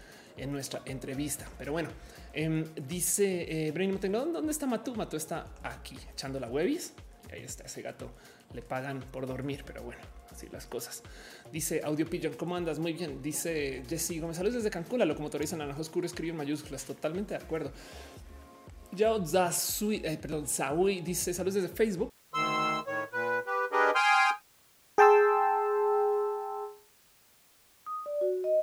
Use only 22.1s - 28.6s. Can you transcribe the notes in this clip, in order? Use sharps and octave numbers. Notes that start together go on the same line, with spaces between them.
D2 D#3 C6 E6
A2 D#3 C#5
A#2 B4
G4 B4
D4 G4 G#4 A#4 B4 D#5
G5 G#5 C6 D#6 F6 G6
G#4 G5 A5 C6 E6
D#6
D5
F#4
D#5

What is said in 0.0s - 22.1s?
en nuestra entrevista. Pero bueno, em, dice eh, Brain ¿dónde está Matú? Matú está aquí echando la webis. ahí está ese gato. Le pagan por dormir, pero bueno, así las cosas. Dice Audio Pigeon, ¿cómo andas? Muy bien. Dice Jesse Gómez, saludos desde Cancún. La locomotora naranjo oscuro escribe en mayúsculas. Totalmente de acuerdo. Yao Zasui, eh, perdón, Zaui dice saludos desde Facebook.